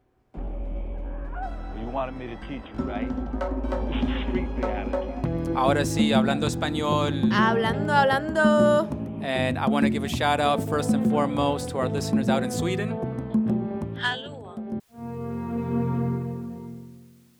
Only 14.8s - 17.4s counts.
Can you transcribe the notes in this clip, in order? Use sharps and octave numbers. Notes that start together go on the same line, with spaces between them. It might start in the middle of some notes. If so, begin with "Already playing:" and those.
F2 C3 A#3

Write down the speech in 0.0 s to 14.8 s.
You wanted me to teach you, right? This is street reality. Ahora sí, hablando español. Hablando, hablando. And I want to give a shout out first and foremost to our listeners out in Sweden. Hallå.